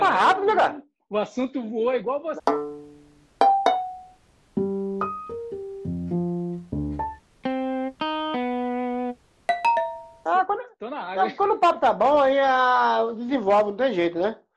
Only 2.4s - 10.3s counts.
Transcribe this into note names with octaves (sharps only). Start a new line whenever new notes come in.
D3
G5
F#5
G3
D#6
A#4
G4
F2
F3
D2
A5
C4
D#4
B3
F5
A#5
E5